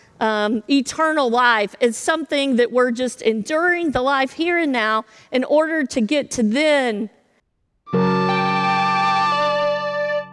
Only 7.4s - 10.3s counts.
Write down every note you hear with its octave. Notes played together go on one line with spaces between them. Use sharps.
C#3 F#3 A#4 A5 D6
G5
D5